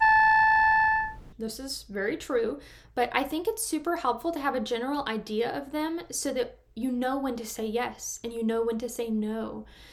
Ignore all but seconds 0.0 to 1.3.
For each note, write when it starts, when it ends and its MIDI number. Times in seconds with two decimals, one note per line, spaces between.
0.01 1.12 81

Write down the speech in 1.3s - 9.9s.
This is very true. But I think it's super helpful to have a general idea of them so that you know when to say yes and you know when to say no